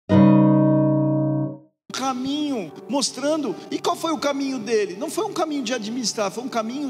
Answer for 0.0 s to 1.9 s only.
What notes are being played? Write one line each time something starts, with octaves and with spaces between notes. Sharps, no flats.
C#3 G3 D#4 B4 D#5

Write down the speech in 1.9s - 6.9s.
caminho, mostrando. E qual foi o caminho dele? Não foi um caminho de administrar, foi um caminho